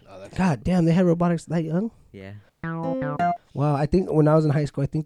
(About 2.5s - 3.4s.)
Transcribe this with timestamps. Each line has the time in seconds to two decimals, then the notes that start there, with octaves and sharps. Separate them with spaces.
2.63 E3
2.83 C4
3.02 D3
3.19 F3 F5